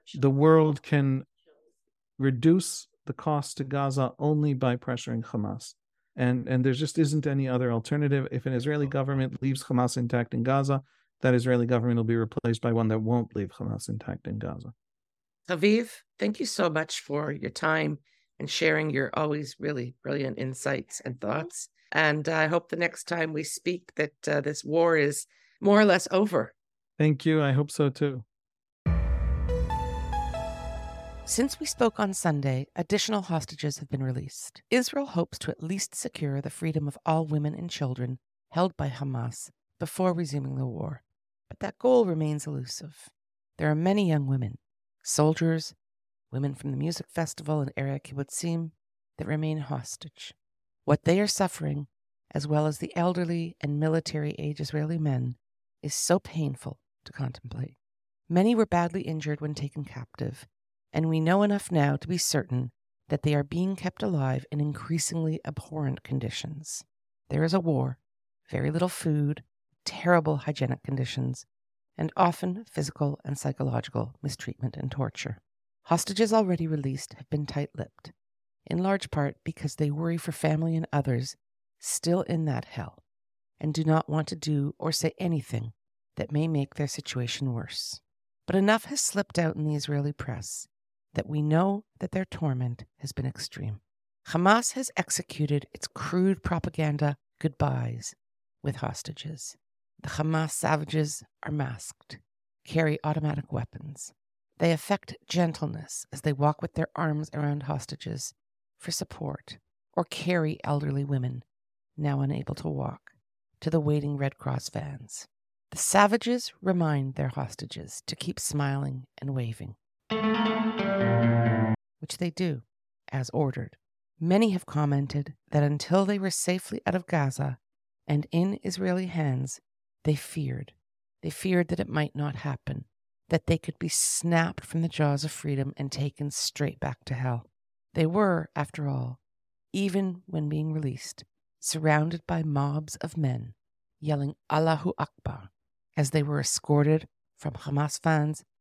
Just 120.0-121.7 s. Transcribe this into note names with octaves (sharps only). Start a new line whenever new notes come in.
A3
A3
A#3
A3
G3
A#2
A#2
A2